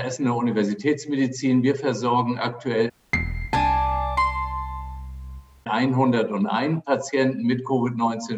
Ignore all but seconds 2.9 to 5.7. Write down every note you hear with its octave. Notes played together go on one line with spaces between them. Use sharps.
E1 C7
C2 D4 G#5 A5
C6